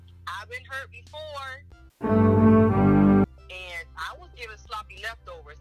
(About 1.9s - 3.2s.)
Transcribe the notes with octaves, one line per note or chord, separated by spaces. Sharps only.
A1 G2 A3
A3
G1 G2 G3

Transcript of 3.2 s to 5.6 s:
and I was given sloppy leftovers.